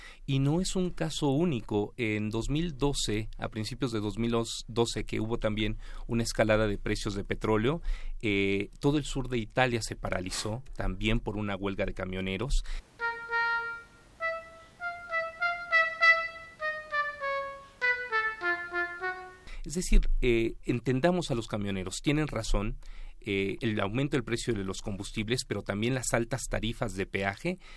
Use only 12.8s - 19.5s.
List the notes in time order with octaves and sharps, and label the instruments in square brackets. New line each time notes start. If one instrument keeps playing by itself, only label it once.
[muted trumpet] A#4
A#4
E5
F5
E5
F5
E5
E5
D#5
D5
C#5
B4
A4
F4
F4
F#4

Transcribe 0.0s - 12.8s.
Y no es un un caso único. En 2012, a principios de 2012, que hubo también una escalada de precios de petróleo, eh, todo el sur de Italia se paralizó también por una huelga de camioneros.